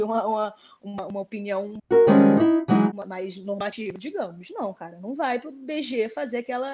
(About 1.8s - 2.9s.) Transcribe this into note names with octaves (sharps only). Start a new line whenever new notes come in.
F#4 A#4
D#3 F3 G3 G#3 C4 C#4
D#4 E4
E3 F#3 G#3 D#4 E4 G#4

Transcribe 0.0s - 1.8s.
uma, uma, uma, uma opinião